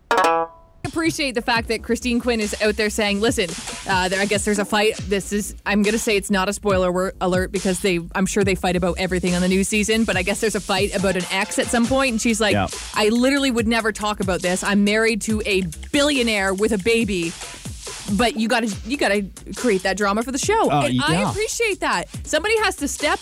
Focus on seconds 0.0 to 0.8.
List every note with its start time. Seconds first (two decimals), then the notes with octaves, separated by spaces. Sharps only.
0.11 A#3
0.17 F#3
0.24 E3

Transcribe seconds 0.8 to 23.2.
appreciate the fact that Christine Quinn is out there saying, listen, uh, there, I guess there's a fight. This is, I'm going to say it's not a spoiler alert because they, I'm sure they fight about everything on the new season, but I guess there's a fight about an ex at some point, And she's like, Yeah. I literally would never talk about this. I'm married to a billionaire with a baby. But you gotta you gotta create that drama for the show. Uh, and I appreciate that. Somebody has to step